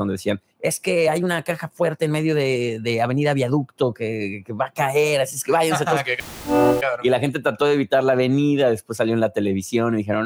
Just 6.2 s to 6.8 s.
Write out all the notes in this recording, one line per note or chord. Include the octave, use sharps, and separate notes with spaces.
B2 B3 D4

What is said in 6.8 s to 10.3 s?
Y la gente trató de evitar la avenida, después salió en la televisión y dijeron,